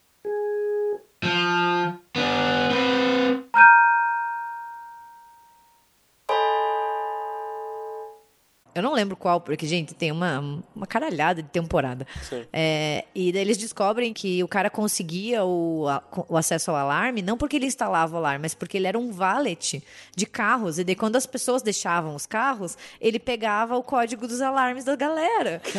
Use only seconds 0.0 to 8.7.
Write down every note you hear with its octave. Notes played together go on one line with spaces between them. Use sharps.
G#4
F3
B3 D4
C4 B4
A#5 F6 G6 D#7
A4 C#5 D#5 G#5 B5 C6